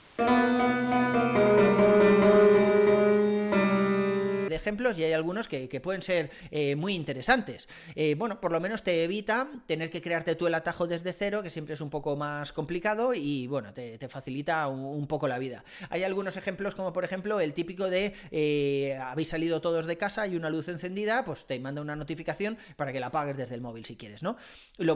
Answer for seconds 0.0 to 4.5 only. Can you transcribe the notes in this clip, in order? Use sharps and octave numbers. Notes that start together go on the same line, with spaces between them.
A#3
B3
B3
B3
A#3
G#3
G3
G#3
G3
G#3
G#3
G#3
G3